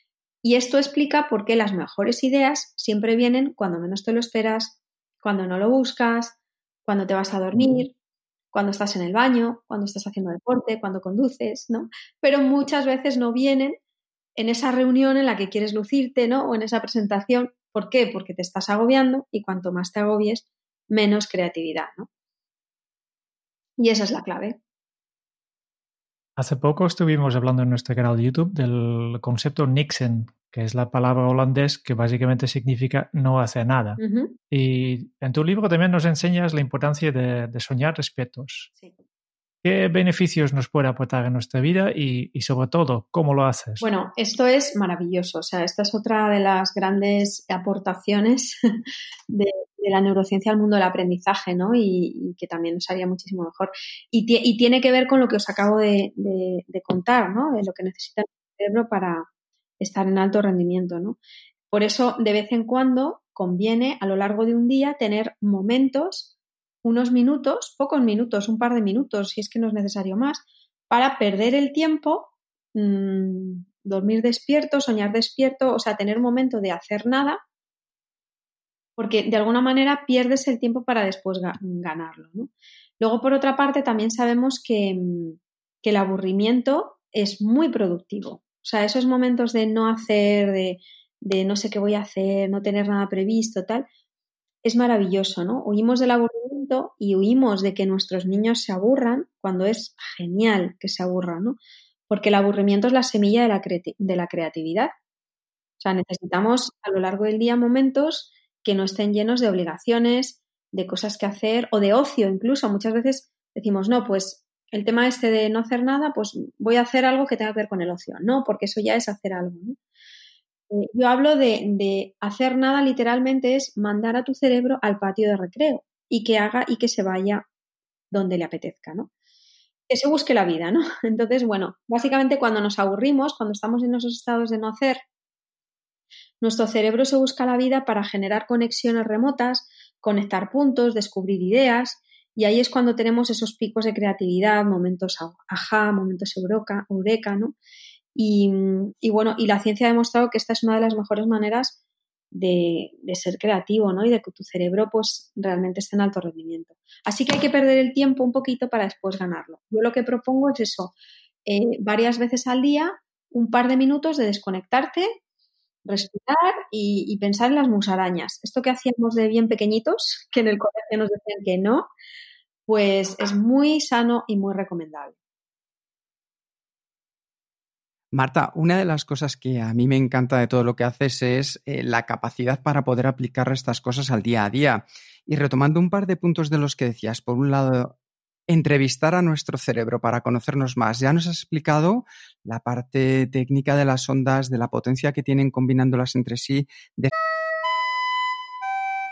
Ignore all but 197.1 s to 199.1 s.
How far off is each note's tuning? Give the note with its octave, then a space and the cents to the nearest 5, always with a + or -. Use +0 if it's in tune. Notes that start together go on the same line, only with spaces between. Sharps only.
E5 -40
B5 +30
G5 -20